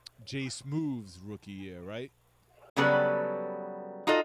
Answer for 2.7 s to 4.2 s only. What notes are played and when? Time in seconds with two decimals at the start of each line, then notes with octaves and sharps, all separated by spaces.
2.76 C#3 F#3 G3 B3 A4 B4
4.07 D#4 F4 F#4 A4 D#5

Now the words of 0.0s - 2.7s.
Jay Smooth's rookie year, right?